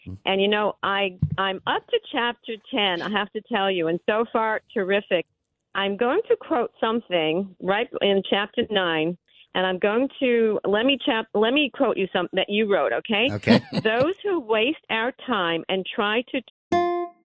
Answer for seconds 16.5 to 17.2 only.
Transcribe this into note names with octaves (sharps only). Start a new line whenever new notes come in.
F4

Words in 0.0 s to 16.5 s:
And you know, I I'm up to chapter ten. I have to tell you, and so far terrific. I'm going to quote something right in chapter nine and I'm going to let me chap let me quote you something that you wrote, okay? Okay. Those who waste our time and try to